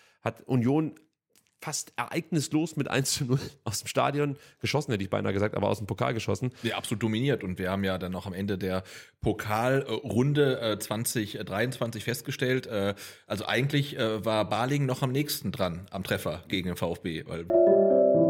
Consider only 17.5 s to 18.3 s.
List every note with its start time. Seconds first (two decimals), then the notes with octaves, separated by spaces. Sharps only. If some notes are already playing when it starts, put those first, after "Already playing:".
Already playing: F4 C#5 D5 E5
17.67 G3 D#5
17.90 C4 D5
18.14 E3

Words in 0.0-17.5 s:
Hat Union fast ereignislos mit 1 zu 0 aus dem Stadion geschossen, hätte ich beinahe gesagt, aber aus dem Pokal geschossen. Ja, absolut dominiert. Und wir haben ja dann auch am Ende der Pokalrunde äh, 2023 festgestellt, äh, also eigentlich äh, war Baling noch am nächsten dran am Treffer gegen den VfB, weil